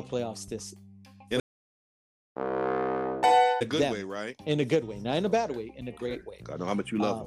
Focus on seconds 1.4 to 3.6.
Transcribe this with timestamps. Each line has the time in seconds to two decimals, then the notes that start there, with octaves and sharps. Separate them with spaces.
2.37 C2
3.23 B4 F#5 A5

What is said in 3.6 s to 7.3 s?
a good them. way, right? In a good way, not in a bad way, in a great way. I know how much you love